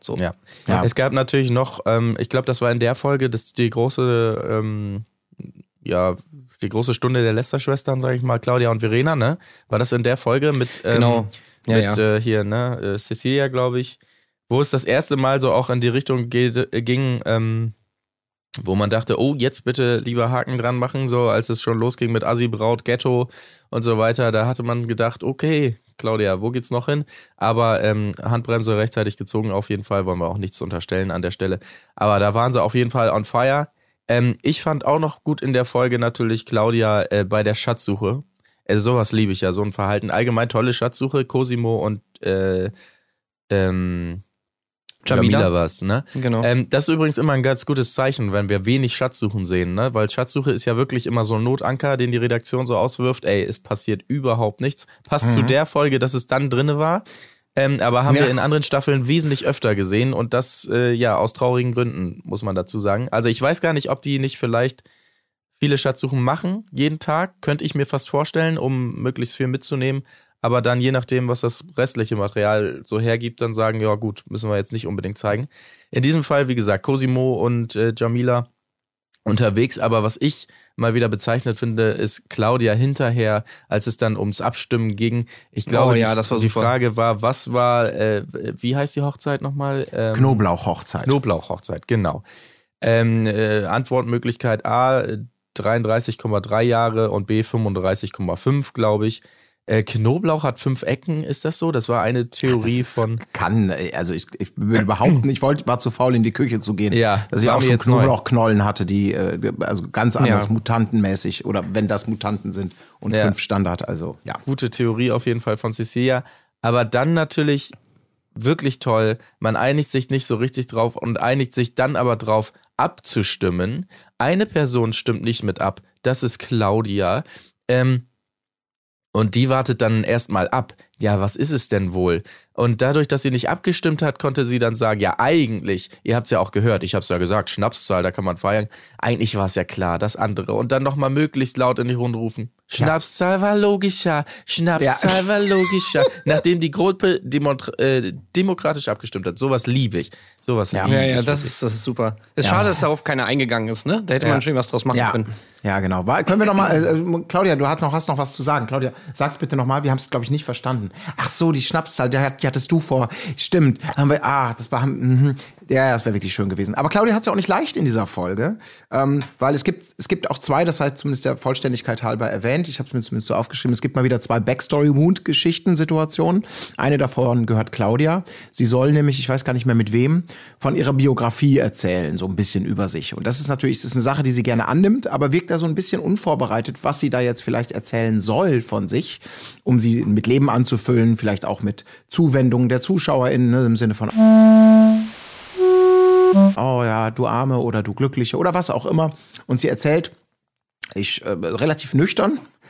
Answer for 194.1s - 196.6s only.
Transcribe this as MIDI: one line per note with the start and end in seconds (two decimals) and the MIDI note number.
194.15 195.05 57
195.56 196.34 66
196.34 196.47 55